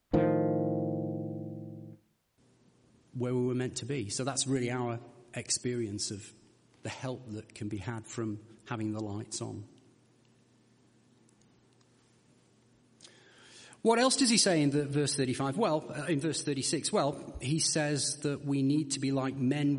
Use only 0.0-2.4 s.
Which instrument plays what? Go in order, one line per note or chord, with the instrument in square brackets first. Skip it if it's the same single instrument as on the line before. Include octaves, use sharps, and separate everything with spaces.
[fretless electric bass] A2 D#3 F3